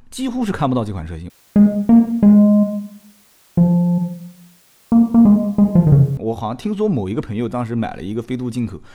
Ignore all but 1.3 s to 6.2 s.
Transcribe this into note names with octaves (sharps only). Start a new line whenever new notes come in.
G#3
A#3
G#3
F3
A#3
A#3
G#3
G#3
F3
D#3
C#3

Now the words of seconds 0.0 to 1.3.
几乎是看不到这款车型。